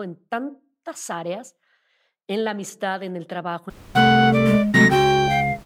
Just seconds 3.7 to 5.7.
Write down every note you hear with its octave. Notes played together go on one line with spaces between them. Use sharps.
C2 A3 F#5
D5
G#3
C3 F#3 G#3 A3 A#6
C#2 F#4 G5
F5